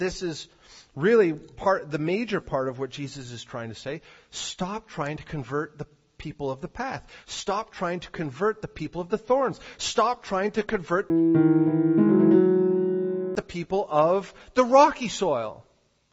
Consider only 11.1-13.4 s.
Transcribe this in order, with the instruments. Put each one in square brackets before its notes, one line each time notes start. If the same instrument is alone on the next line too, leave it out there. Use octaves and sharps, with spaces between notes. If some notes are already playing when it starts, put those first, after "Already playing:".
Already playing: [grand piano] E3
D#3
E3
G#3
F#3
E3
F#3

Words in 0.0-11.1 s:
this is really part, the major part of what Jesus is trying to say. Stop trying to convert the people of the path. Stop trying to convert the people of the thorns. Stop trying to convert